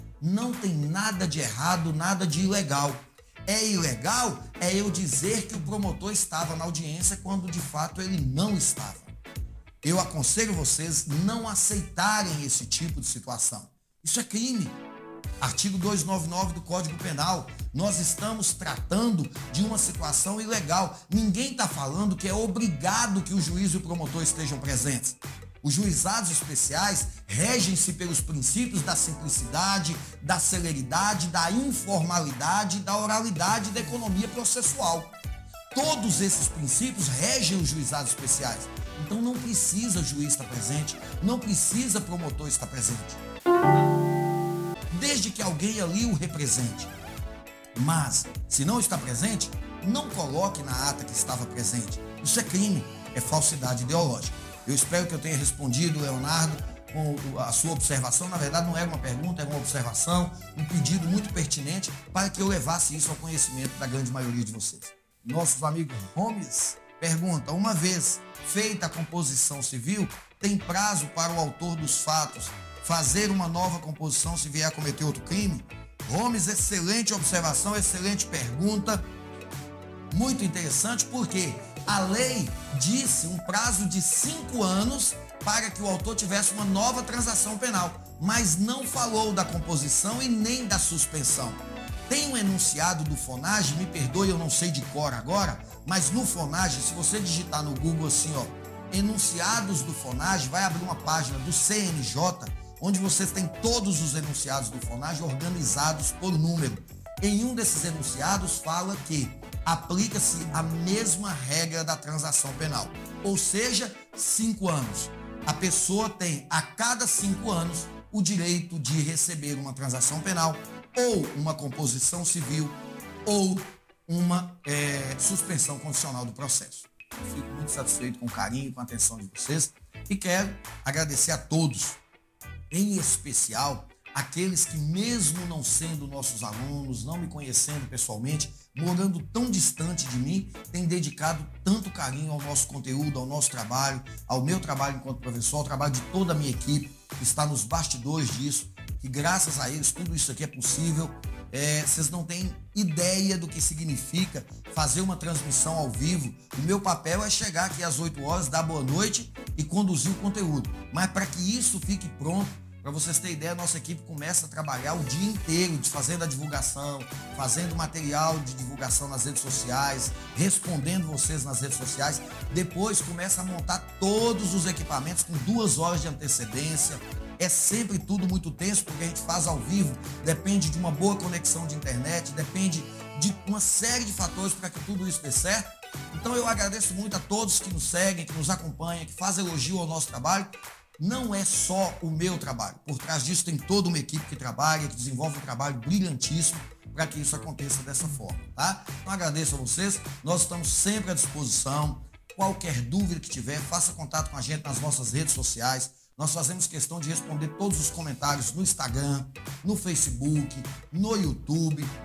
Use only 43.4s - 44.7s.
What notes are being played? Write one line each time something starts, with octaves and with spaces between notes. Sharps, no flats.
F4
F#4
D3 F3 A3 D4 G4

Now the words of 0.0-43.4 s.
Não tem nada de errado, nada de ilegal. É ilegal é eu dizer que o promotor estava na audiência quando de fato ele não estava. Eu aconselho vocês não aceitarem esse tipo de situação. Isso é crime. Artigo 299 do Código Penal. Nós estamos tratando de uma situação ilegal. Ninguém está falando que é obrigado que o juiz e o promotor estejam presentes. Os juizados especiais regem-se pelos princípios da simplicidade, da celeridade, da informalidade, da oralidade e da economia processual. Todos esses princípios regem os juizados especiais. Então não precisa juiz estar presente, não precisa promotor estar presente,